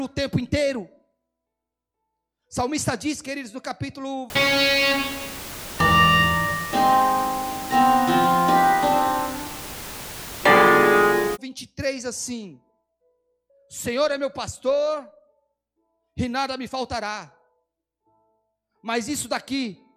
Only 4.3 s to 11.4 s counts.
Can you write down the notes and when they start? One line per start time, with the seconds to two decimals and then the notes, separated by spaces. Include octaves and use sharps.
4.35 C#4
5.80 E1 G#2 E3 D5 A#5
6.73 G#3 C4 D#4 C6
7.71 B3 C4 A#5
8.07 F3 C4 F4
8.48 D#4 G4 B4
8.83 C4 D4
10.45 B1 D3 G3 G#3 F4 G#4 D5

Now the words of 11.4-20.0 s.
23, assim: O Senhor é meu pastor e nada me faltará. Mas isso daqui,